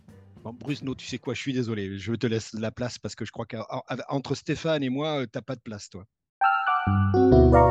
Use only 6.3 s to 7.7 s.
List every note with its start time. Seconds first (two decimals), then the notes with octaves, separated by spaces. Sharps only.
6.41 G5 A5 E6 F6
6.67 F#5 D6 F#6
6.87 G2
7.14 C4 F#4
7.31 D2 B2 B3 E4 F#4
7.52 B4 D5 F5 A#5 C#6